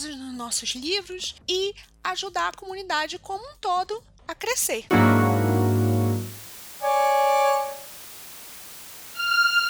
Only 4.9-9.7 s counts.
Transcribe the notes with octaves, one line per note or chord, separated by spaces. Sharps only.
G#2 F#3 A#3 D4 E4 F#4
C#5 D5 G#5
F6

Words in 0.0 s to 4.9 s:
dos nossos livros e ajudar a comunidade como um todo a crescer.